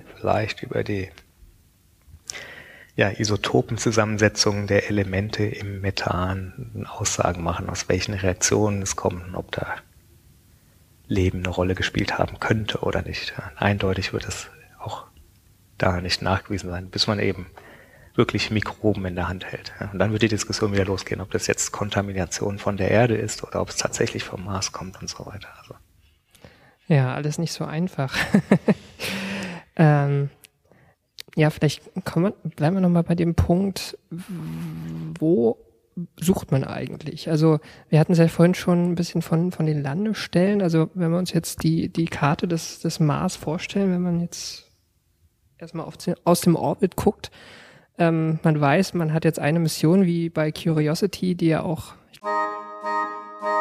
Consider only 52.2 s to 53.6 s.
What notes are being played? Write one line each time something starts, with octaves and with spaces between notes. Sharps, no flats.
G#3 D#4 G#4 D#5
G#3 D#4 G#4 D#5
G#3 D#4 G#4 D#5